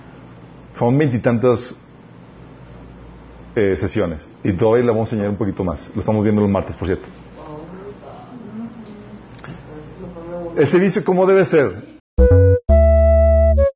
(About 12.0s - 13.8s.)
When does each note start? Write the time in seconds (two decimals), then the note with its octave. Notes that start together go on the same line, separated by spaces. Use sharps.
12.18 C2 B4
12.31 F#2
12.69 D2 E5
13.57 C#5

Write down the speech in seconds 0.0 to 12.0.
Son veintitantas eh, sesiones y todavía le vamos a enseñar un poquito más. Lo estamos viendo los martes, por cierto. El servicio, ¿cómo debe ser?